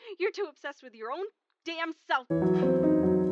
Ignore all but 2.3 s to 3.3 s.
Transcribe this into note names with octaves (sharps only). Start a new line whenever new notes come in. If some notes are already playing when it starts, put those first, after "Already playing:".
Already playing: E3 C#5
F#3
C4
D#4
F#3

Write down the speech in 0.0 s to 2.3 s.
you're too obsessed with your own damn self